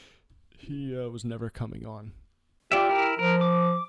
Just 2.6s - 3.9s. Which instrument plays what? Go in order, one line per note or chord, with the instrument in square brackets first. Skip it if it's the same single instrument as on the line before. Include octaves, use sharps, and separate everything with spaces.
[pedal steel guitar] F4 D5 E5 [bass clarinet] G4
[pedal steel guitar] E4 A#4
[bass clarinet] F3 [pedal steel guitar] A#4
[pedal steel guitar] D6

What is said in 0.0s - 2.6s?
He uh, was never coming on.